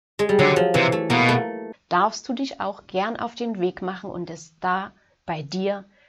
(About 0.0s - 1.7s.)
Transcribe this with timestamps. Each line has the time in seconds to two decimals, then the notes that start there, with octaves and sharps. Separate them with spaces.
0.19 G#3
0.29 G3
0.39 D3 F#3
0.56 F3
0.74 C3 E3
0.92 A3
1.10 B2 A#3
1.29 A3